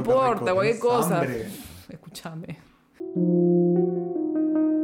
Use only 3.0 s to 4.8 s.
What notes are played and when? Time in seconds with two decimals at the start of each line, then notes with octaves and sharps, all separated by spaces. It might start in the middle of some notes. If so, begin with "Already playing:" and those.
Already playing: E4 F#4
3.16 F3 D#4
3.76 F#4
3.96 F4
4.15 D#4
4.35 D#4
4.56 D#4